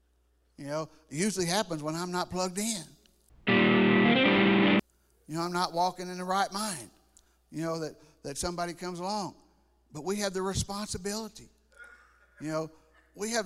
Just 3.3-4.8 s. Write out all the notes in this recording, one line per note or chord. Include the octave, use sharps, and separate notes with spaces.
A#2 G3
A#3
C4
A2 G3 D4
D4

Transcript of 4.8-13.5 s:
You know, I'm not walking in the right mind. You know, that, that somebody comes along. But we have the responsibility. You know, we have